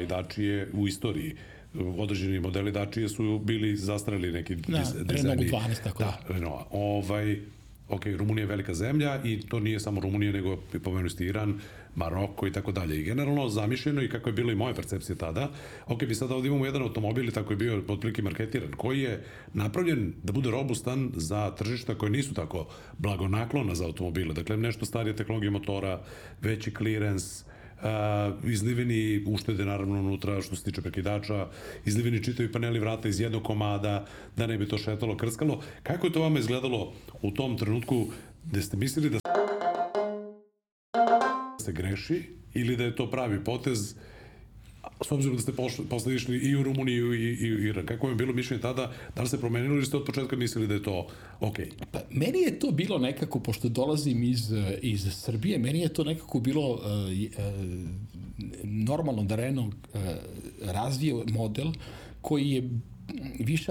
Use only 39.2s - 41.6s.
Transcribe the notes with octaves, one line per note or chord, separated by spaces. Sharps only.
F3
G#3
G#3
F3
F3
G#3
A#3
A#3
C4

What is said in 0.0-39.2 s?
i Dačije u istoriji određeni modeli Dačije su bili zastrali neki da, dizajni. Renault 12, tako da. Da, Renault. Ovaj, ok, Rumunija je velika zemlja i to nije samo Rumunija, nego pomenuli ste Iran, Maroko i tako dalje. I generalno zamišljeno i kako je bilo i moja percepcija tada, ok, mi sada ovdje imamo jedan automobil i tako je bio otprilike marketiran, koji je napravljen da bude robustan za tržišta koje nisu tako blagonaklona za automobile. Dakle, nešto starije tehnologije motora, veći clearance, uh, izliveni uštede naravno unutra što se tiče prekidača, izliveni čitavi paneli vrata iz jednog komada, da ne bi to šetalo, krskalo. Kako je to vama izgledalo u tom trenutku gde ste mislili da